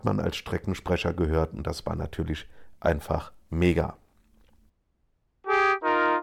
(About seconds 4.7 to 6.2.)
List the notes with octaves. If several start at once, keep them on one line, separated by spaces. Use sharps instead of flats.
G4 G#4
D#4 F4 A#4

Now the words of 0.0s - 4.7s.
man als Streckensprecher gehört und das war natürlich einfach mega.